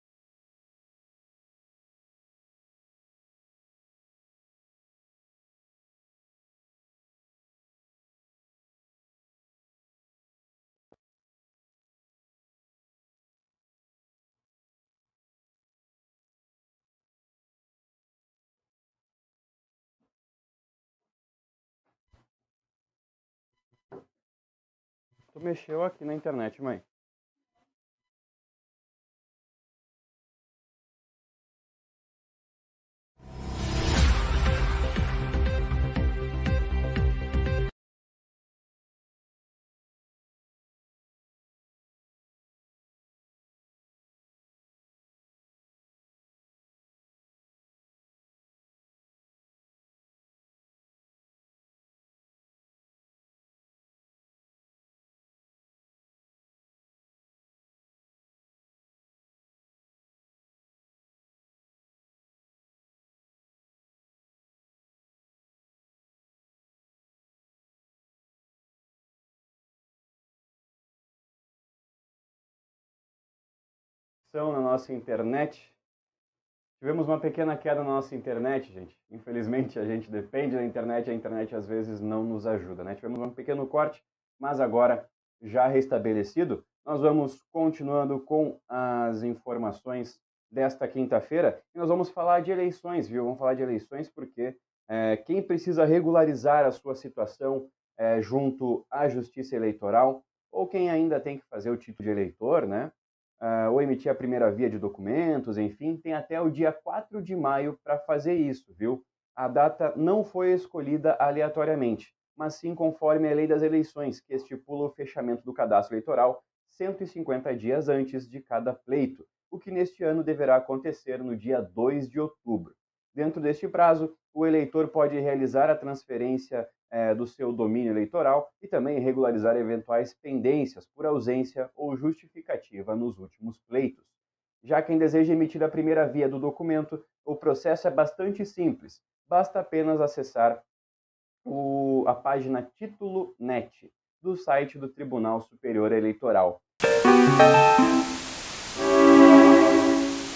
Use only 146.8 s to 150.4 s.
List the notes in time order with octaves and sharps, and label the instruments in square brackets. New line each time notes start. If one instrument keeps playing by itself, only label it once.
[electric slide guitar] A#4 C5 D5
[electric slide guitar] B3 [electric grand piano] F#4 G4
[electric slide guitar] C#3
[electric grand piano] A4 D#5 G5
[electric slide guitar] A5
C4 E4
[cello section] C#4 E4 G4